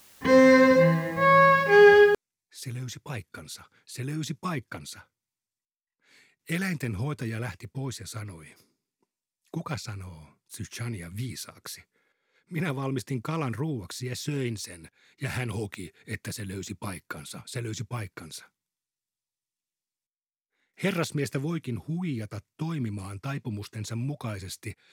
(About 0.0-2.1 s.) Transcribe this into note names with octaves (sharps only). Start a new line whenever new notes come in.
C4 C5
E3
C#5
G#4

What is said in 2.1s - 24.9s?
se löysi paikkansa, se löysi paikkansa. Eläintenhoitaja lähti pois ja sanoi, kuka sanoo Tsuchania viisaaksi– Minä valmistin kalan ruuaksi ja söin sen, ja hän hoki, että se löysi paikkansa. Se löysi paikkansa. Herrasmiestä voikin huijata toimimaan taipumustensa mukaisesti,